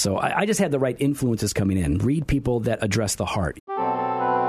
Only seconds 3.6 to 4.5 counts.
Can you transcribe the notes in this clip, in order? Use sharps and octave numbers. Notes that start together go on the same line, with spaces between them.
G4
B2 F#3 C4 A4
A4
B4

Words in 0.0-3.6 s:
So I, I just had the right influences coming in. Read people that address the heart.